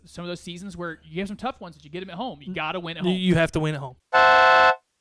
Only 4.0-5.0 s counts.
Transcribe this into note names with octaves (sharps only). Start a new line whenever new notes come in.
C5 E5 F#5 A5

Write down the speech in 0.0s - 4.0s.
some of those seasons where you have some tough ones that you get them at home. You got to win at home. You have to win at home.